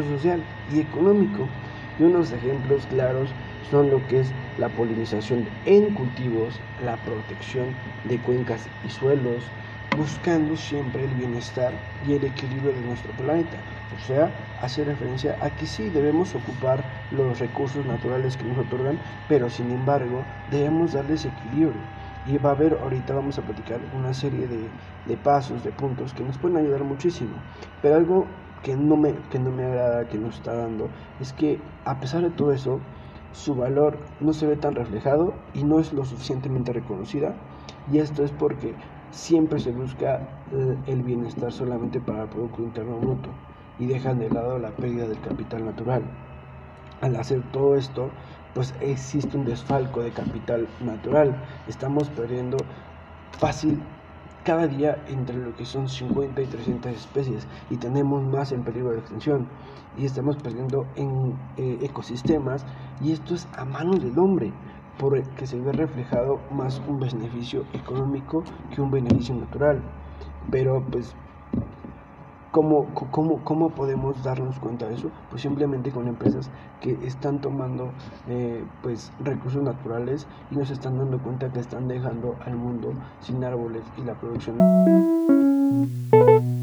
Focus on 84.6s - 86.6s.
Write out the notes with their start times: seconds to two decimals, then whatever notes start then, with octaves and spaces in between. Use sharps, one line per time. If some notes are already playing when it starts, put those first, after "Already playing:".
Already playing: F#3 E5
84.87 E4
85.29 C#4
85.71 B2
86.13 B2 A4
86.21 B4
86.28 A4